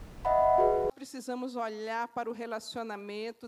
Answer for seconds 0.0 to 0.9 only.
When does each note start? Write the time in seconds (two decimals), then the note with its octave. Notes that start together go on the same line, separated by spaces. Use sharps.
0.25 D#5 E5 F#5 B5
0.58 F#4 G#4 B4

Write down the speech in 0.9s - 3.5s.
precisamos olhar para o relacionamento